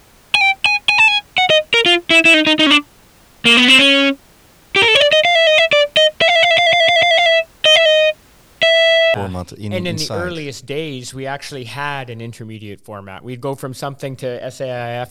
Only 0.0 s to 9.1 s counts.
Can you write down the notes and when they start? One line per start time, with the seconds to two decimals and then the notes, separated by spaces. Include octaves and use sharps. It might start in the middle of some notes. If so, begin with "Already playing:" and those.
0.35 G#5
0.41 G5
0.66 G#5
0.89 G#5
0.98 A5
1.08 G#5
1.38 F#5
1.50 D#5
1.74 A#4
1.86 F4
2.10 E4
2.25 E4
2.34 D#4
2.47 D#4
2.59 D#4
2.67 C#4
2.71 D4
3.45 A#3
3.57 B3
3.68 C4
3.79 C#4
4.76 G4
4.82 A#4
4.88 A4
4.95 C#5
5.00 D5
5.13 D#5
5.25 F5
5.35 E5
5.47 D#5
5.58 E5
5.73 D5
5.97 D#5
6.21 E5
6.28 F5
6.35 E5
6.43 F5
6.51 E5
6.58 F5
6.66 E5
6.73 F5
6.80 E5
6.89 F5
6.96 E5
7.03 F5
7.11 E5
7.18 F5
7.26 E5
7.65 D#5
7.76 E5
7.85 D#5
8.63 E5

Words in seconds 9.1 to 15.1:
format in and in inside. the earliest days we actually had an intermediate format we'd go from something to SAIF